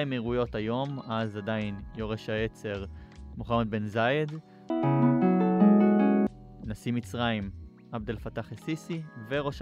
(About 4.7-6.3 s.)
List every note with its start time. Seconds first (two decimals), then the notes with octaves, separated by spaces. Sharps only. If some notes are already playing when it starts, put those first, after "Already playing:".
Already playing: B3 E4
4.83 C#3
5.02 B3
5.21 F#3
5.40 A4
5.60 G#3
5.80 F#4
5.99 C#4